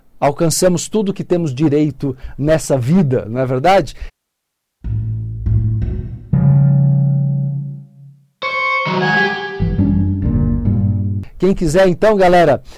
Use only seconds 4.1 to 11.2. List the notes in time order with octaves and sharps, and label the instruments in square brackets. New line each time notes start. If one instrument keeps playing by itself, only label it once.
[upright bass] A1
A2
B2
[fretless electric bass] C#3 F3 G3
[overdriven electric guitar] C5 [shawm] C#6
[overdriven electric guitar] D#3 F#3
[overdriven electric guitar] G#3 F#5 [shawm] G#5
[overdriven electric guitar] G4
[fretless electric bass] G1 E3
F#2 G3 C#4 D4
F#1 D2 A#2
G2 A#2 G3